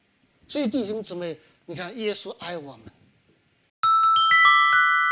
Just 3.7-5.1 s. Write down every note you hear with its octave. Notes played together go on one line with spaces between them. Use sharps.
E6
E6
G7
B6
D6
F#6